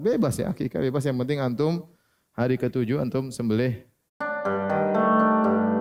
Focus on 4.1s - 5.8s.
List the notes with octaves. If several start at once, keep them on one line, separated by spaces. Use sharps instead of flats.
D4
G2
D#3
A3
D4
G2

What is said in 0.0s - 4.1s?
Bebas ya akikah bebas yang penting antum hari ketujuh antum sembelih